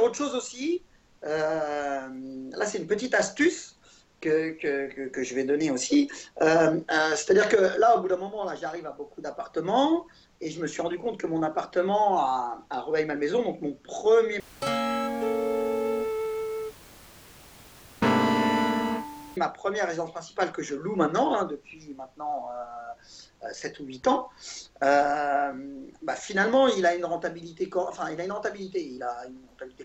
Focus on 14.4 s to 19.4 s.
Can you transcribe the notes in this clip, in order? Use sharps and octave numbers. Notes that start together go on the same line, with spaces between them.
A#3 C#4 E6
A4
G#2 C3 A3 A#3 D4 B5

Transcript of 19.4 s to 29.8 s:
ma première résidence principale que je loue maintenant, hein, depuis maintenant euh, euh, 7 ou 8 ans, euh, bah, finalement, il a une rentabilité, enfin, il a une rentabilité, il a une rentabilité